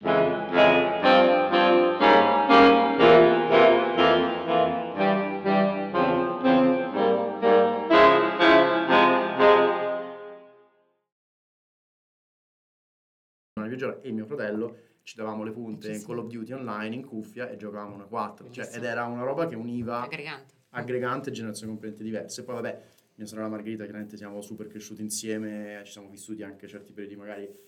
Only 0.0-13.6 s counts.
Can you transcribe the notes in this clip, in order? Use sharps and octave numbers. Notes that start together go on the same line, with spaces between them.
F2 C#3 E3 G#3
F2 C#3 E3 G#3
G2 F3 C4 F4
G2 F3 C4 F4
G#2 G3 A#3 C#4
G#2 G3 A#3 C#4
E2 C3 E3 A#3 F4
E2 C3 E3 A#3 F4
F2 E3 A#3 F4
F2 E3 A#3 F4
G2 E3 G3
G2 E3 G3
E2 C#3 F3 C4
E2 C#3 F3 C4
G#2 G3 A#3
G#2 G3 A#3
C#3 F3 G#3 E4
C#3 F3 G#3 E4
C3 F3 G#3
C3 F3 G#3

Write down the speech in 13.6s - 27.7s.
anni più giovane, e mio fratello, ci davamo le punte in Call of Duty online in cuffia e giocavamo noi quattro. Cioè, ed era una roba che univa aggregante, aggregante generazioni completamente diverse. Poi vabbè, mia sorella Margherita, chiaramente siamo super cresciuti insieme, ci siamo vissuti anche certi periodi magari